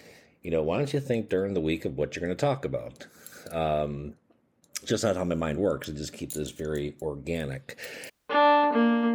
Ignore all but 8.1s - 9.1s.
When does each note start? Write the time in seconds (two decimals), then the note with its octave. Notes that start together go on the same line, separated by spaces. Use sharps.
8.29 D4
8.73 A#3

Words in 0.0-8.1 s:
you know, why don't you think during the week of what you're going to talk about? Um, just not how my mind works. It just keeps this very organic.